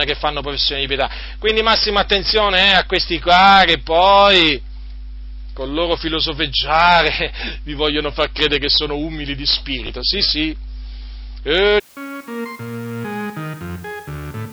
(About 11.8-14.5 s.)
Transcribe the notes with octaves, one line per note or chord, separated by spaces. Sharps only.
C#4
A#3
C6
A#2
G#3
D#3
F2
G#4
D2
A2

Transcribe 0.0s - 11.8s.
che fanno professione di pietà. Quindi massima attenzione eh, a questi qua che poi col loro filosofeggiare vi vogliono far credere che sono umili di spirito. Sì, sì, eh,